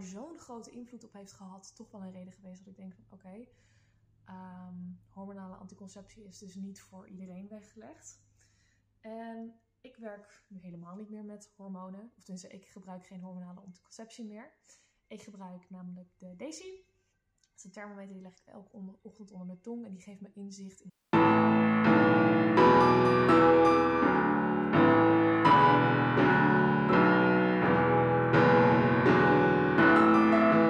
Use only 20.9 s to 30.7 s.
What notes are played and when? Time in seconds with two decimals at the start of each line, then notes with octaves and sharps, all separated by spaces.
21.13 A1 A2 E3 A5
21.84 B1 A2 E3
22.57 E2 B2 F#3 B5
22.81 D6
23.05 D6
23.29 E2 E3 E6
23.65 D6
24.02 D2 D3 F#3
24.73 A1 A2 E3
25.45 E1 E2 D3 B5
26.17 D2 D3 F#3
26.89 B1 B2 F#3 E6
27.61 E1 E2 E3
28.33 F#1 E2 B2 F#3
29.06 E2 D3 F#3
29.78 A1 A2 E3 F#6
29.96 E6
30.14 D6
30.32 E5
30.52 E3